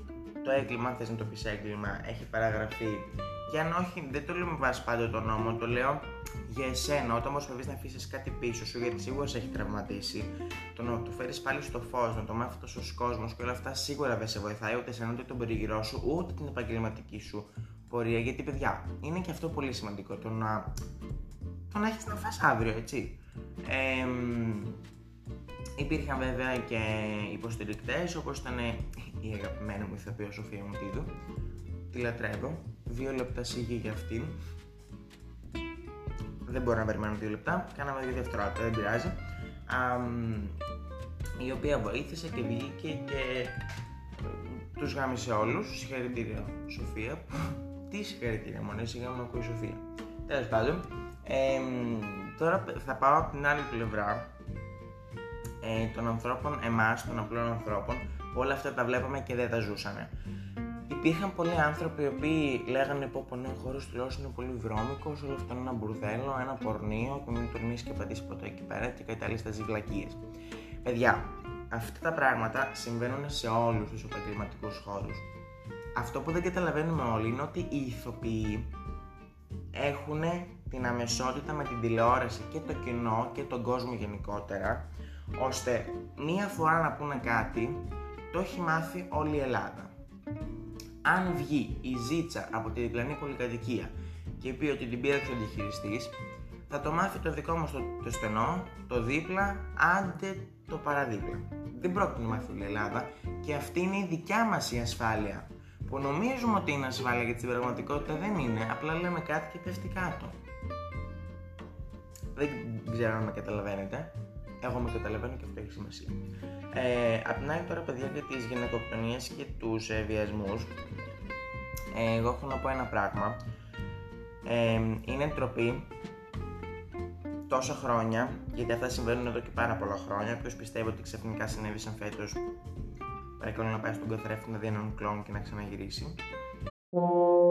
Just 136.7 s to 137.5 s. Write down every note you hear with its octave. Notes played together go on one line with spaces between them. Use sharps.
F3